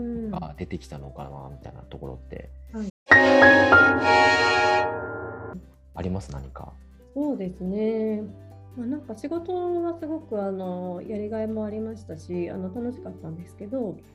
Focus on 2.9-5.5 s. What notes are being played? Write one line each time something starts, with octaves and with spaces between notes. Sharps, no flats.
C4 D#4 F#4 C#5 G#5 A#6
G#6
F6
F#4 A#4 D#5 G#5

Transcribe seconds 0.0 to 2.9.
が出てきたのかなみたいなところって